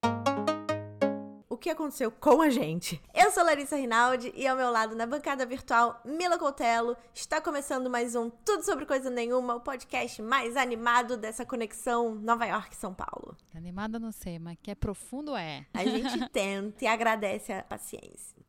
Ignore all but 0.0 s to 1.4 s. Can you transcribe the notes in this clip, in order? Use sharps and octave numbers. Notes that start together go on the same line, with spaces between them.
G#2 A#3 A#4
C#4 C#5
G#3
D#4 D#5
G#2 D#4 D#5
G#3 C#4 C#5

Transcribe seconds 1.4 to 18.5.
O que aconteceu com a gente? Eu sou Larissa Rinaldi e ao meu lado na bancada virtual, Mila Coutelo. Está começando mais um Tudo Sobre Coisa Nenhuma, o podcast mais animado dessa conexão Nova York-São Paulo. Animada não sei, mas que é profundo é. A gente tenta e agradece a paciência.